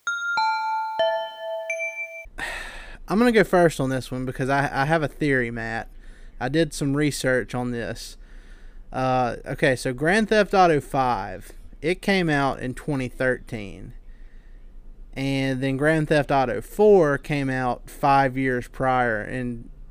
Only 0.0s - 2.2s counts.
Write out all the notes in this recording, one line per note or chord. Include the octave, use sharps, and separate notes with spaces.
F6
A5
E5
D7